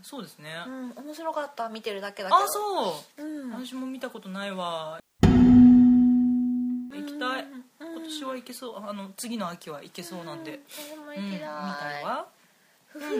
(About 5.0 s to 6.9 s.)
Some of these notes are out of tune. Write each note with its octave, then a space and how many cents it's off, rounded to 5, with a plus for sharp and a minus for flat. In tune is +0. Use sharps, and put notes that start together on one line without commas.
B3 +0 E4 +0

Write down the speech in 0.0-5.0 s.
そうですね、うん面白かった見てるだけだけど。あそう、うん。私も見たことないわ。